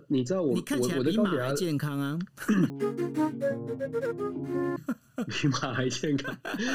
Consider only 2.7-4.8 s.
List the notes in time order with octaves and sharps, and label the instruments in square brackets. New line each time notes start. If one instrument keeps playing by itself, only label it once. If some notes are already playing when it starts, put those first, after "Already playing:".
Already playing: [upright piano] C#3
[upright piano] A#3 [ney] G#4
[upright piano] C#3 [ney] F4
[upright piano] A#2 [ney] D#4
[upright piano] A#3
[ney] C#5
[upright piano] A#2
[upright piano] F2 [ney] A#4
[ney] C#5
[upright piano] D#3
[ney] A#4
[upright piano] F4 [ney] C#5
[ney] A#4
[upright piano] F2 [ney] G#4
[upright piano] C#3
[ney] F4
[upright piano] C#4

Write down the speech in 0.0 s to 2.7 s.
你知道我？你看起来比马还健康啊，